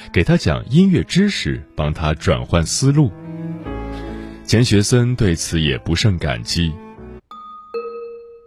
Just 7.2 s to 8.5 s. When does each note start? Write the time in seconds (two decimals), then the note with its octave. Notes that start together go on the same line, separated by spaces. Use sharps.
7.31 D#6
7.74 A#4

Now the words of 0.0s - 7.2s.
给他讲音乐知识，帮他转换思路。钱学森对此也不胜感激。